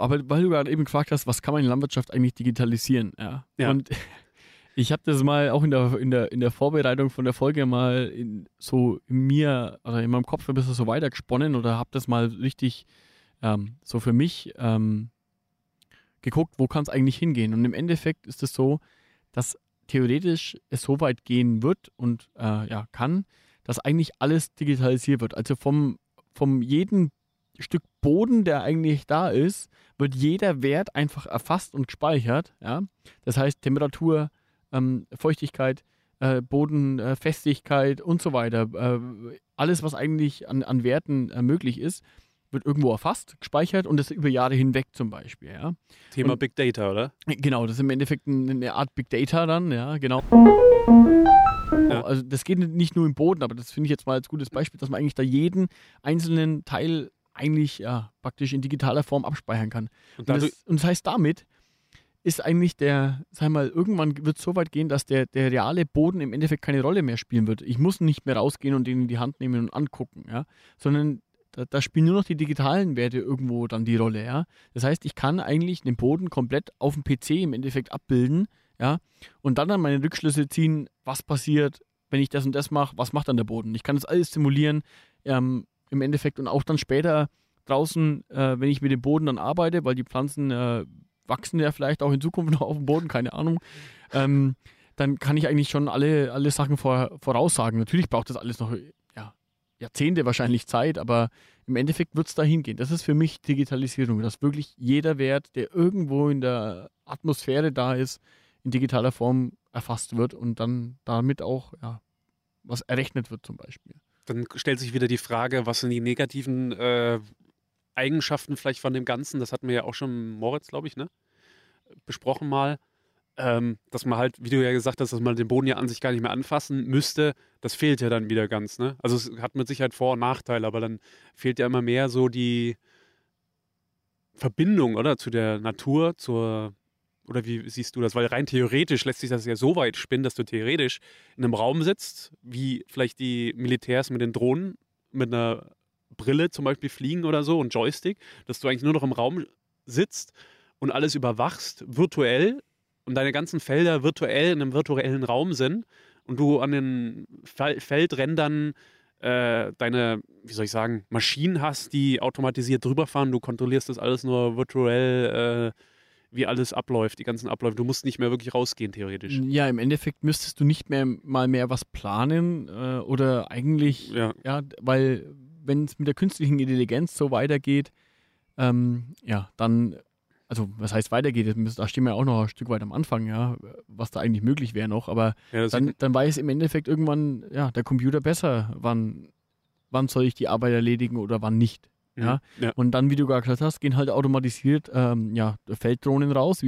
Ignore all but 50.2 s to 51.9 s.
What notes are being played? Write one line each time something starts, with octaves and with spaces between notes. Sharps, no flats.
A#3
G#4
B4
A#4
A#3
E4
G5
E6
D#4